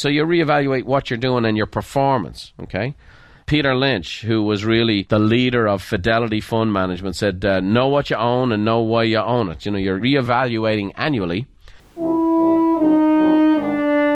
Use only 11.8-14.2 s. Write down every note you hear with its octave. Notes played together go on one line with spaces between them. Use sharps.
F2 C3 F3 E4
A2 E3 G3
F2 C#3 F#3 D#4
F2 D3 F#3
G#2 D#3 G#3 D4